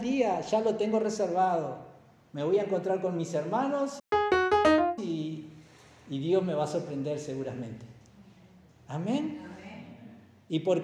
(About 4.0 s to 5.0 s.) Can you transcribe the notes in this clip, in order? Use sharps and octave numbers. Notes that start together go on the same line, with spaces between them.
G#4
F#4
G#4
D#4
F4